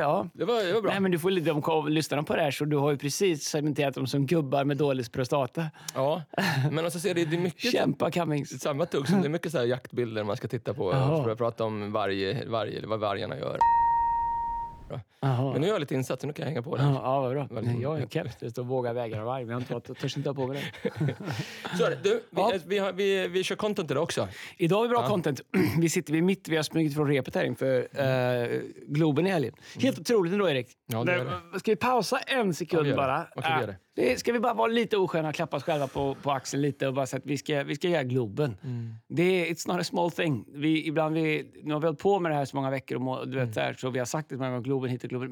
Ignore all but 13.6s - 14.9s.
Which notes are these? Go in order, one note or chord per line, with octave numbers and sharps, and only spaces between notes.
A#5